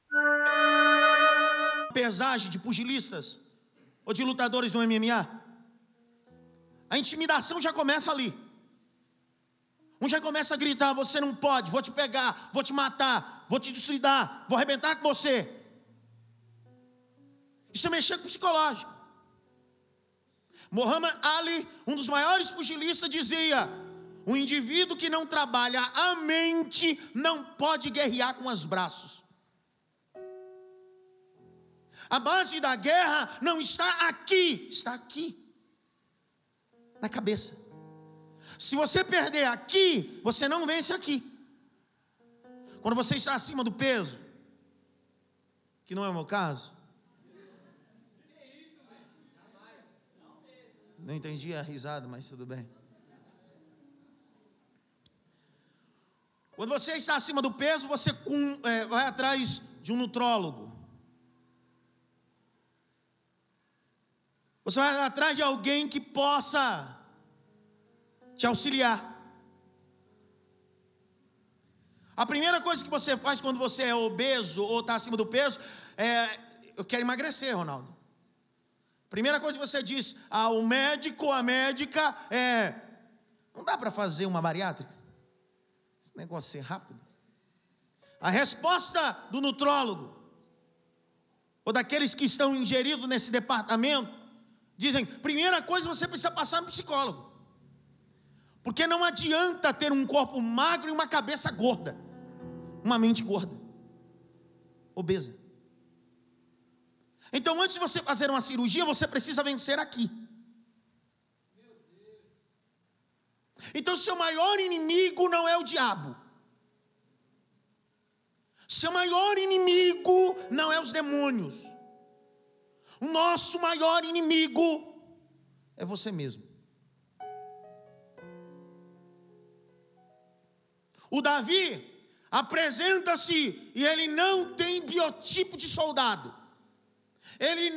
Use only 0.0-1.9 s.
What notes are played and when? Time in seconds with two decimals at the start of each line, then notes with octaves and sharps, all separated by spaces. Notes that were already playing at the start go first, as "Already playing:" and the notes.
0.11 D4 F#6
0.50 D#5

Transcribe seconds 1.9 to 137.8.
pesagem de pugilistas ou de lutadores no MMA? A intimidação já começa ali. Um já começa a gritar: Você não pode, vou te pegar, vou te matar, vou te destruir, vou arrebentar com você. Isso é mexer com o psicológico. Muhammad Ali, um dos maiores pugilistas, dizia: o indivíduo que não trabalha a mente não pode guerrear com os braços. A base da guerra não está aqui, está aqui, na cabeça. Se você perder aqui, você não vence aqui. Quando você está acima do peso, que não é o meu caso. Não entendi a risada, mas tudo bem. Quando você está acima do peso, você é, vai atrás de um nutrólogo. Você vai atrás de alguém que possa te auxiliar. A primeira coisa que você faz quando você é obeso ou está acima do peso é: eu quero emagrecer, Ronaldo. Primeira coisa que você diz ao médico, a médica é: não dá para fazer uma bariátrica? Esse negócio é rápido. A resposta do nutrólogo, ou daqueles que estão ingeridos nesse departamento, Dizem, primeira coisa você precisa passar no psicólogo. Porque não adianta ter um corpo magro e uma cabeça gorda, uma mente gorda, obesa. Então, antes de você fazer uma cirurgia, você precisa vencer aqui. Então, seu maior inimigo não é o diabo. Seu maior inimigo não é os demônios. O nosso maior inimigo é você mesmo. O Davi apresenta-se e ele não tem biotipo de soldado. Ele